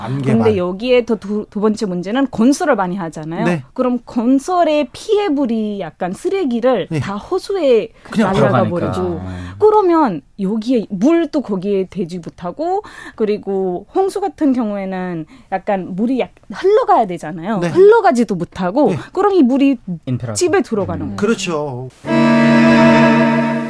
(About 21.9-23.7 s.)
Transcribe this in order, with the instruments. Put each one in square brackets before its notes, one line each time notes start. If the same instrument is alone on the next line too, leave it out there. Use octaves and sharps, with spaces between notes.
[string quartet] D3 A#3 D#4 E4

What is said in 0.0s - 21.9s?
만 개발. 근데 여기에 더두두 번째 문제는 건설을 많이 하잖아요. 네. 그럼 건설의 피해물이 약간 쓰레기를 네. 다 호수에 날아가 버리고 그러면 여기에 물도 거기에 대지 못하고 그리고 홍수 같은 경우에는 약간 물이 약 흘러가야 되잖아요. 네. 흘러가지도 못하고 네. 그럼 이 물이 집에 들어가는 음. 거예요. 그렇죠.